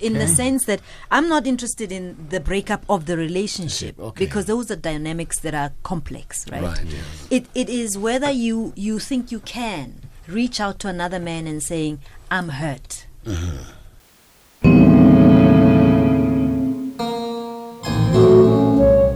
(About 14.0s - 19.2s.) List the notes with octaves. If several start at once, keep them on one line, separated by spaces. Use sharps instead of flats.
D#2 A2 C#3 E3 G3 B3 C4
A#3
A1 D#2 A#2 C4 G#5 C6
F#2 A3 F#4 C6
C#4
C2 C#5